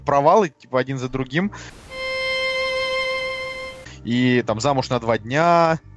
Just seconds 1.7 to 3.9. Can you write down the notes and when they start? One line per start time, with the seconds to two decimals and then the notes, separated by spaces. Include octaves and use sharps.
1.94 C5 C6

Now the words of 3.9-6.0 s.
и там «Замуж на два дня»,